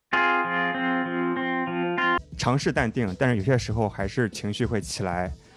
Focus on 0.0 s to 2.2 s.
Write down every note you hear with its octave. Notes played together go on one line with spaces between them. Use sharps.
C4 F4 G#4
F3
C4
F3
C4
F3
C4 F4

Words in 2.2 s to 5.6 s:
尝试淡定，但是有些时候还是情绪会起来。